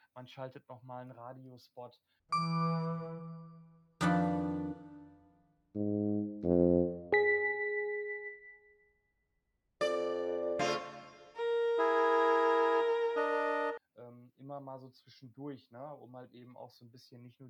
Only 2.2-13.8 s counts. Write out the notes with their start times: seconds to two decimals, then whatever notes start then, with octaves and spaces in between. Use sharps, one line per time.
2.32 E3 D6
4.01 F2 D#3 D4 B4 A5
5.75 G#2
6.44 F2
7.13 G#4 B6
9.81 F2 D5
10.59 C#3 A3 F4
11.36 A#4
11.78 E4 G#4
13.16 D4 D#5